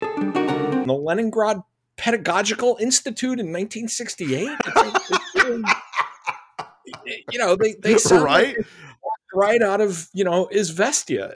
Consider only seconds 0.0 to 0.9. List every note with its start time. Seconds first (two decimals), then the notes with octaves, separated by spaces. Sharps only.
0.02 G#4 A4
0.17 G3 D4
0.35 D4 D#4 F#4 A#4
0.48 C#2 D3 A#4 F#5 A#5
0.72 C4